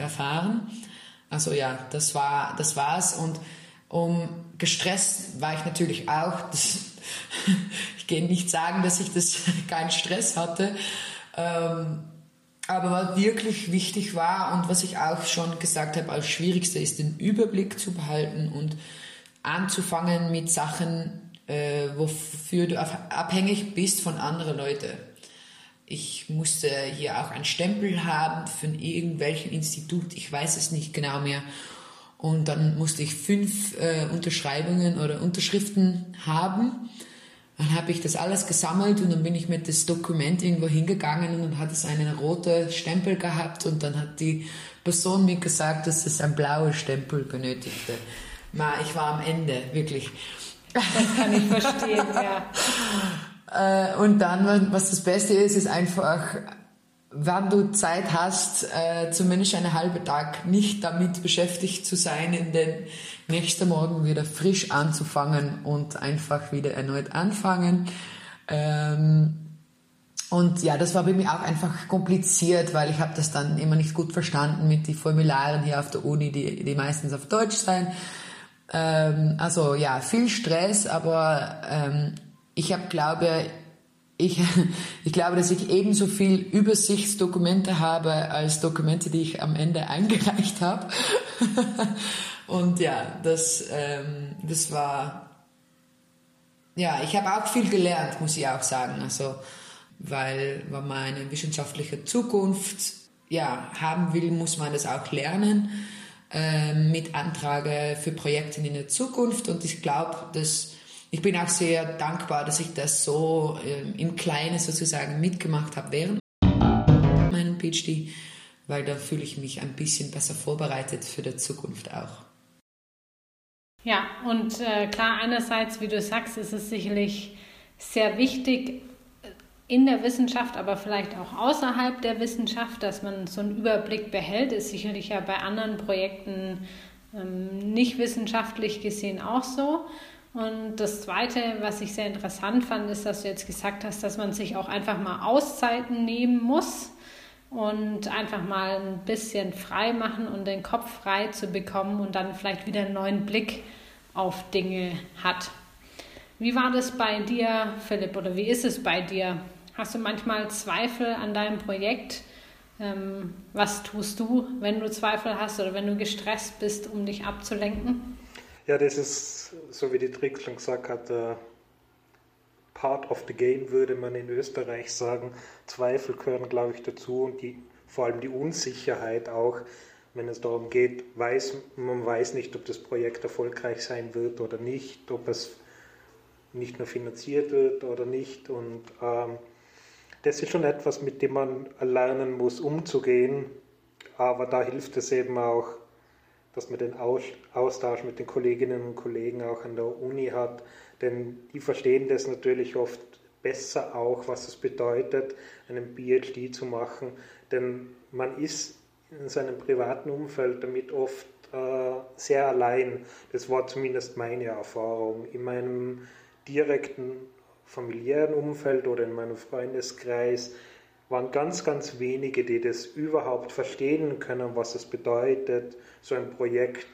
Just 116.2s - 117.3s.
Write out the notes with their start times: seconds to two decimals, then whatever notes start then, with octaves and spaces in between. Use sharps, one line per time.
116.42 A#1 F#2
116.60 A1
116.87 F#2 D3 E3 B3
117.02 G#1 C#3 E3
117.16 G#1 G2 F3